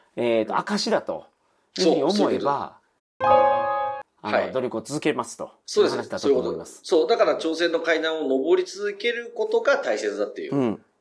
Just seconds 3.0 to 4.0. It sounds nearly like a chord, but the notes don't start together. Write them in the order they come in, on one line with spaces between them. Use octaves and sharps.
C5 G#5 D#6 C#5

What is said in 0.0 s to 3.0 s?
えっと、証だというふうに思えば、